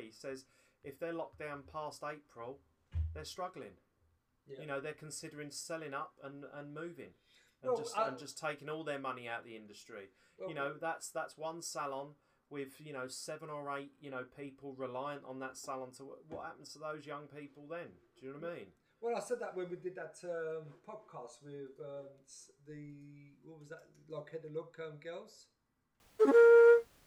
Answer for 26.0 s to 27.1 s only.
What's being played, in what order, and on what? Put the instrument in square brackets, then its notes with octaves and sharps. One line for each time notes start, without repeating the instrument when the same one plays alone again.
[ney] A4
C#4
A#4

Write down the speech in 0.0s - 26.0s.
He says if they're locked down past April, they're struggling. Yeah. You know, they're considering selling up and and moving. And Well, just I- and just taking all their money out of the industry. Well, you know, that's that's one salon with you know seven or eight you know people reliant on that salon So what happens to those young people then do you know what i mean Well, I said that when we did that um, podcast with um, the what was that like head look um, girls.